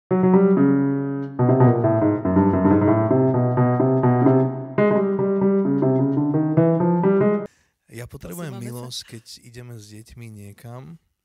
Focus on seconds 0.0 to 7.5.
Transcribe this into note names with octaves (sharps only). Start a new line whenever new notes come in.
F#3
F#3
G3
C#3
B2
C3
B2
A#2
A2
G#2
F#2
G2
F#2
G2
G#2
G#2
A2
C3
B2
B2
C3
B2
C#3
C3
G#3
G#3
G3
G3
G3
C#3
C3
C#3
D3
D#3
E3
F3
G3
G#3